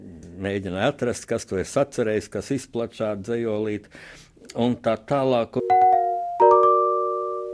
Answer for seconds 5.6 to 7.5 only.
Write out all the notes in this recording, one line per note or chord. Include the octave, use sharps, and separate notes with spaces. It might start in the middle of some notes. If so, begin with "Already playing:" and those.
Already playing: F#4 A#4
F#5
F#5
F5
F#4 A#4 D5 A#5
D6
D6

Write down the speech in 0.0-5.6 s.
mēģināja atrast, kas to ir sacerējis, kas izplatīja dzējolīt, un tā tālāk,